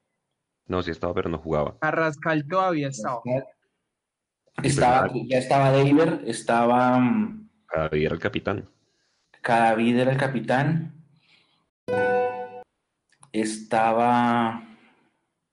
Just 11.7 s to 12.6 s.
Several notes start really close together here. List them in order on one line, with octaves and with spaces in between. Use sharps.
B4 F#5 A5